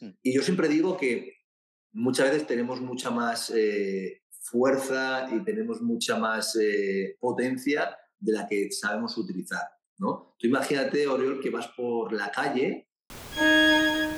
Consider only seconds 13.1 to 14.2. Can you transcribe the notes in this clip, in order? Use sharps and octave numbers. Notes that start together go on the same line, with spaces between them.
D#4 G#6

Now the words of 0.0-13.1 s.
Hmm. Y yo siempre digo que muchas veces tenemos mucha más fuerza y tenemos mucha más eh, potencia de la que sabemos utilizar. ¿no? Tú imagínate, Oriol, que vas por la calle